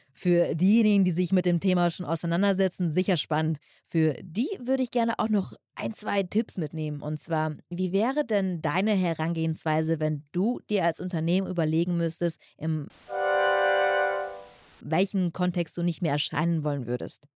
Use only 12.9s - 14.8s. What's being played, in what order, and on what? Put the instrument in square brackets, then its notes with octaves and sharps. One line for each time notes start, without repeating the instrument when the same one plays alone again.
[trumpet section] G4 B4 C5 D5 F5 F#5